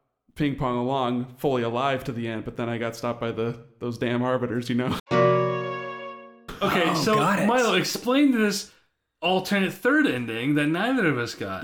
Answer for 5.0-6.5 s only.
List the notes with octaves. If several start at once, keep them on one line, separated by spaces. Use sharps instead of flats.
C3 F3 A#3 F#4 B4 C#5 D5